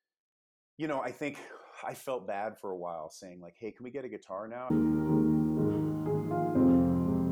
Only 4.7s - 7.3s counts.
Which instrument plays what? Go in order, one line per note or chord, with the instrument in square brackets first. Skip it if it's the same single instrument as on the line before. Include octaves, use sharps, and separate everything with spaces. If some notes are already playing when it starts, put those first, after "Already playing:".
Already playing: [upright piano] D#2 D#3 G#3 A#4
D#2 D#3 G#3
G#2 D#3 G#3
G#2 D#3 G#3 G#4
F4
F2 C3 G#3 C4
C3 G#3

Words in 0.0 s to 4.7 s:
you know, I think I felt bad for a while saying like, "Hey, can we get a guitar now?